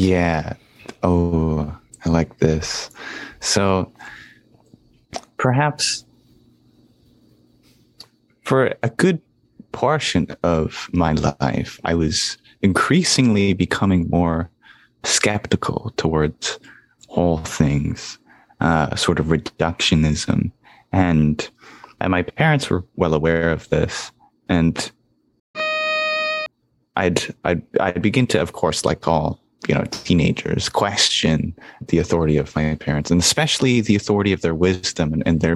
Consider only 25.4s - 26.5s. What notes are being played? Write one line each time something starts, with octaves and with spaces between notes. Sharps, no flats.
D#5